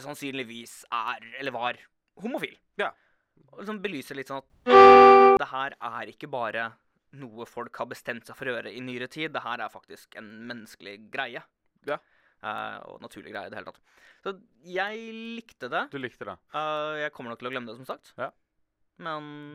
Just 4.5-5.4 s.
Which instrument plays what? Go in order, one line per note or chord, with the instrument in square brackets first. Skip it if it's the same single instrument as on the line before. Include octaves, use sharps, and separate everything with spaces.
[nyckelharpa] B3 G4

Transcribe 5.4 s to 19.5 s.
det her er ikke bare noe folk har bestemt seg for å gjøre i nyere tid. Det her er faktisk en menneskelig greie. ja. Uh, og naturlig greie i det hele tatt. Så jeg likte det. Du likte det. Uh, jeg kommer nok til å glemme det, som sagt. Ja. Men